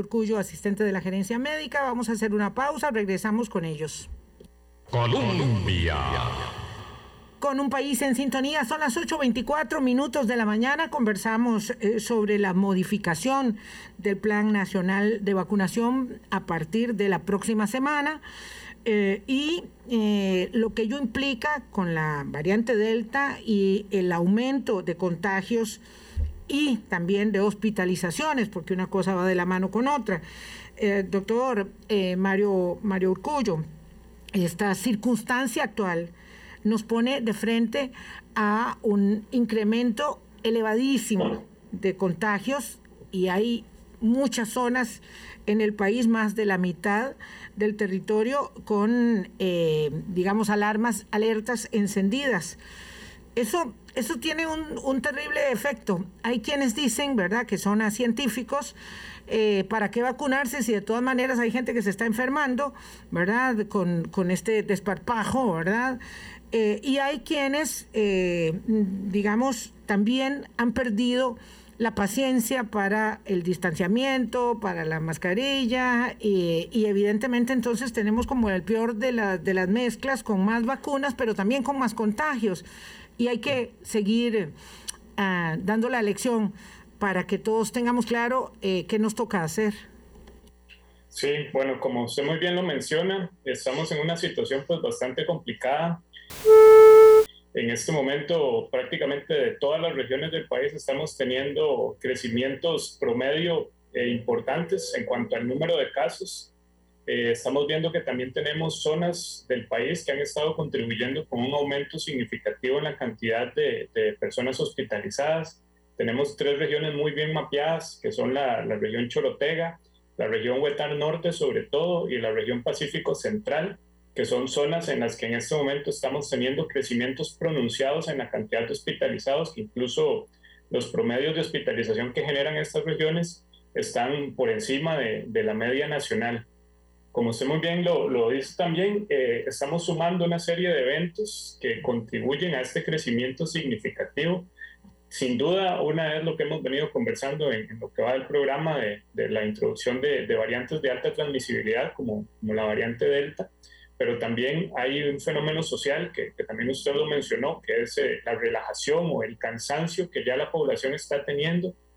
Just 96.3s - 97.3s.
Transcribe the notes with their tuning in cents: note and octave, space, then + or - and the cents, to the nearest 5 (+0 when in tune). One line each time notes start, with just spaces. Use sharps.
A4 -10